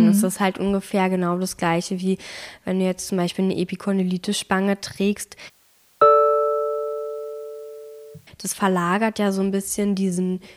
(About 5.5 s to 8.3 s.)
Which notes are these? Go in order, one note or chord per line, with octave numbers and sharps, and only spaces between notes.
A4 D5 E6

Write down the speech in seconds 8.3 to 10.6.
Das verlagert ja so ein bisschen diesen,